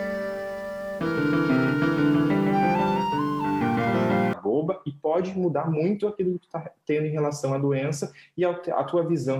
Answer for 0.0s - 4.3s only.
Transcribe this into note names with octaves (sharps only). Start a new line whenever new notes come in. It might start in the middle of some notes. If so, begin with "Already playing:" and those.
Already playing: G3 A3 D5
E3 A#4
D3
E3
C3
D3
E3
D3
E3
G3
G3
G5
F3
G3 A5
A#5
D3
C6
G2 A5
A#2 G5
A#2 F5
G3
F3 E5
G3 F5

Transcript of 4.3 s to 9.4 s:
boba e pode mudar muito aquilo que está tendo em relação à doença e a, a tua visão